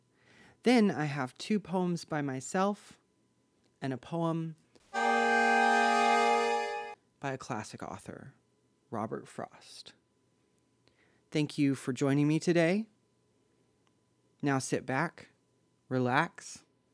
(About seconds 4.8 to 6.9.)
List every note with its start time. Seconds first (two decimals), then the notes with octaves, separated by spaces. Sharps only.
4.95 A#3 G#4 D5 G5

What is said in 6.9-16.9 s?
by a classic author, Robert Frost. Thank you for joining me today. Now sit back, relax,